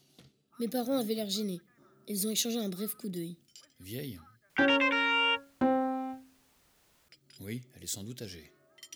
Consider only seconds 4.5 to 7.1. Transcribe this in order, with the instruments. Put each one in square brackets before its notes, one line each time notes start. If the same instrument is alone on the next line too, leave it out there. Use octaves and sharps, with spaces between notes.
[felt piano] C#4 [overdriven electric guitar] G4
[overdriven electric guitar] A#4
C5
A#4
[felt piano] C4